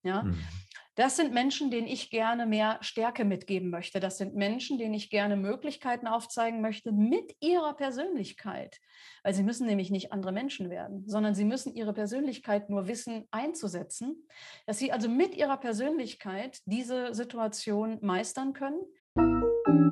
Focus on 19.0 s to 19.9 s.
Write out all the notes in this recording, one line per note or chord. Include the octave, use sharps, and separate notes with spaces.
G#1 B3 E4 F5 A#5 E6
A#4
E3 C#4 D4 G4 G#5 E6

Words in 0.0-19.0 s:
Ja. Mhm. Das sind Menschen, denen ich gerne mehr Stärke mitgeben möchte. Das sind Menschen, denen ich gerne Möglichkeiten aufzeigen möchte mit ihrer Persönlichkeit. Weil sie müssen nämlich nicht andere Menschen werden, sondern sie müssen ihre Persönlichkeit nur wissen einzusetzen, dass sie also mit ihrer Persönlichkeit diese Situation meistern können,